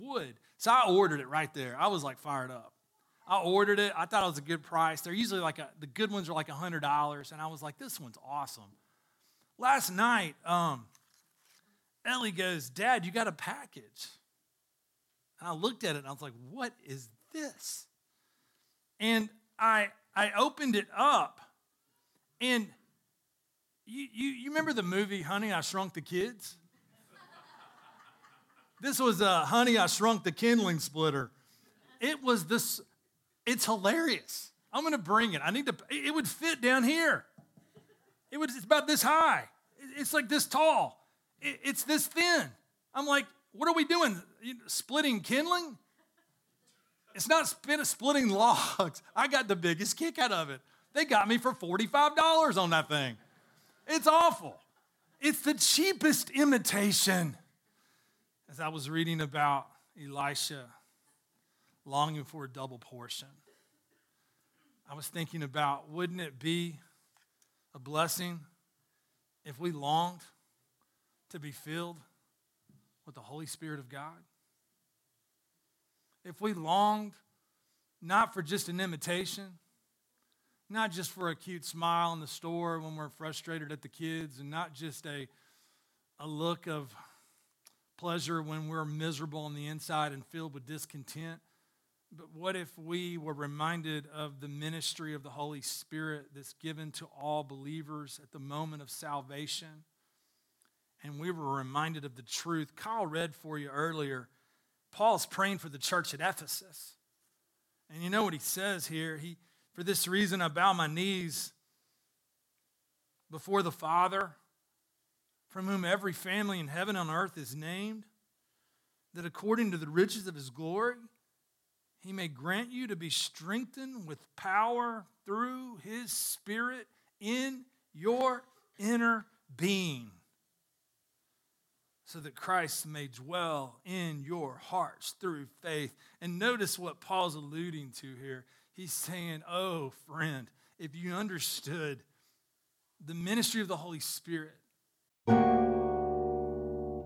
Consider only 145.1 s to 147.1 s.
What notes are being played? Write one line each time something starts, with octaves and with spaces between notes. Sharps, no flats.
D2 A#3 C#4 F#4 G4 A#4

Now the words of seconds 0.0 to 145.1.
wood. So I ordered it right there. I was like fired up. I ordered it. I thought it was a good price. They're usually like a, the good ones are like $100. And I was like, this one's awesome. Last night, um, Ellie goes, Dad, you got a package. And I looked at it and I was like, what is this? And I, I opened it up. And you, you, you remember the movie Honey, I Shrunk the Kids? this was a uh, Honey, I Shrunk the Kindling Splitter. It was this it's hilarious. I'm going to bring it. I need to, it would fit down here. It was, it's about this high. It's like this tall. It's this thin. I'm like, what are we doing? Splitting kindling? It's not splitting logs. I got the biggest kick out of it. They got me for $45 on that thing. It's awful. It's the cheapest imitation. As I was reading about Elisha longing for a double portion. I was thinking about wouldn't it be a blessing if we longed to be filled with the Holy Spirit of God? If we longed not for just an imitation, not just for a cute smile in the store when we're frustrated at the kids, and not just a, a look of pleasure when we're miserable on the inside and filled with discontent, but what if we were reminded of the ministry of the Holy Spirit that's given to all believers at the moment of salvation? And we were reminded of the truth. Kyle read for you earlier. Paul's praying for the church at Ephesus. And you know what he says here? He, for this reason, I bow my knees before the Father, from whom every family in heaven and earth is named, that according to the riches of his glory, he may grant you to be strengthened with power through his spirit in your inner being, so that Christ may dwell in your hearts through faith. And notice what Paul's alluding to here. He's saying, Oh, friend, if you understood the ministry of the Holy Spirit,